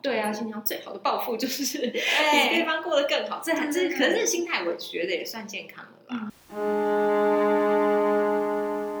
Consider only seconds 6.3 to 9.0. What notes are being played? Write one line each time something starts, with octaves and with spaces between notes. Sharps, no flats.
G#3 D4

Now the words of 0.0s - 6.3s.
对啊，心想最好的报复就是 比对对，方过得更好，这还这对对可是心态，我觉得也算健康了啦。